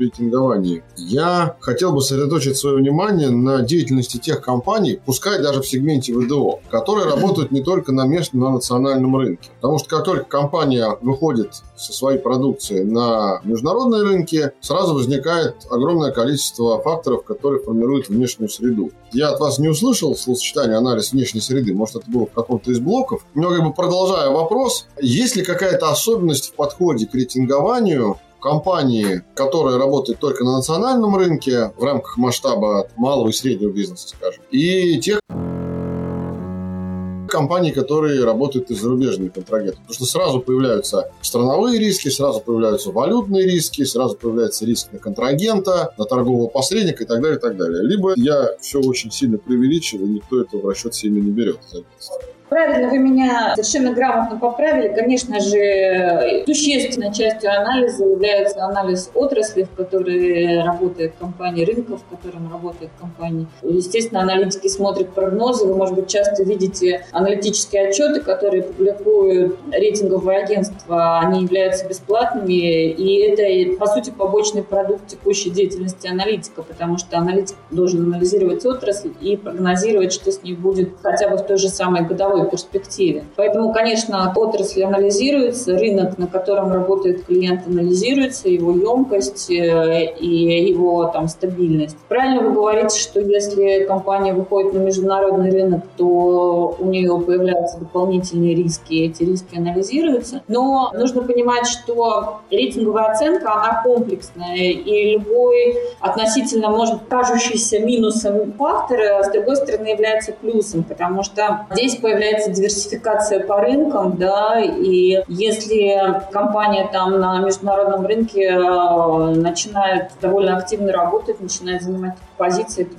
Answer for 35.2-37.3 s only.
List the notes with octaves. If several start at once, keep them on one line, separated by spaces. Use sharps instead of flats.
F1
F#2